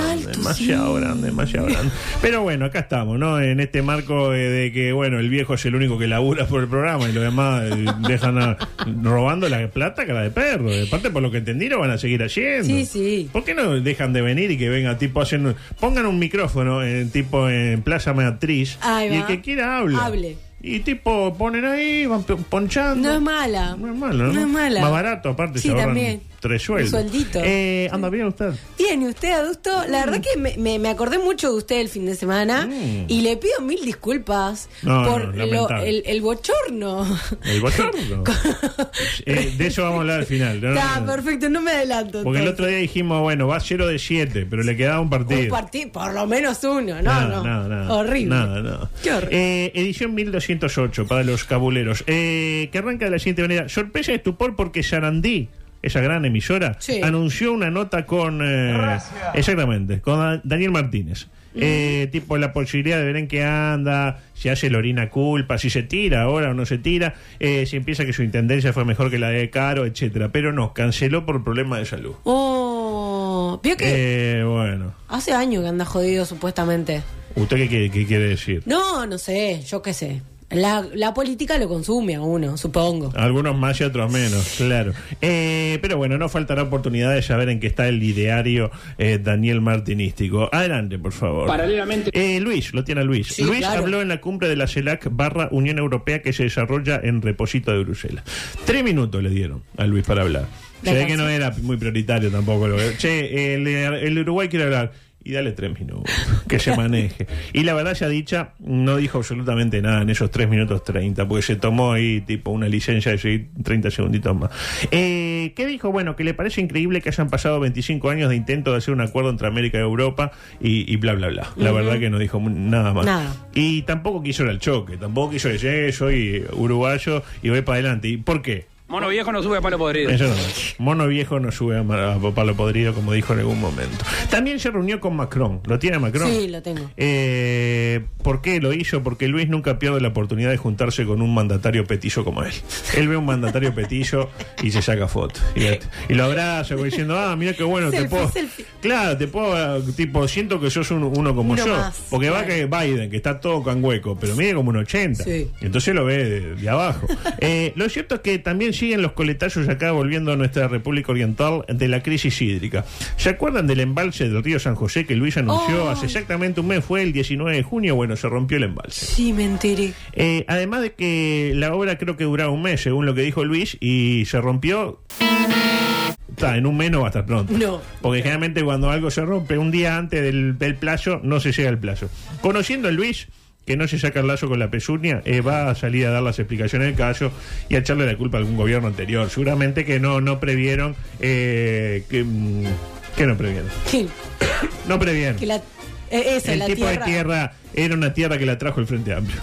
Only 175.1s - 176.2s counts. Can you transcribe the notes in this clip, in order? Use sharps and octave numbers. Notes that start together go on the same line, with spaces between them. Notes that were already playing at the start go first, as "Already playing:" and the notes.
A3 A#3 E4
E3 A#4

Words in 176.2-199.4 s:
Está, en un mes no va a estar pronto. No. Porque generalmente cuando algo se rompe un día antes del, del plazo, no se llega al plazo. Conociendo a Luis, que no se saca el lazo con la pezuña, eh, va a salir a dar las explicaciones del caso y a echarle la culpa a algún gobierno anterior. Seguramente que no, no previeron. eh, que, mm, que no previeron. ¿Qué? No previeron. Que la Eh, el la tipo tierra. de tierra era una tierra que la trajo el Frente Amplio.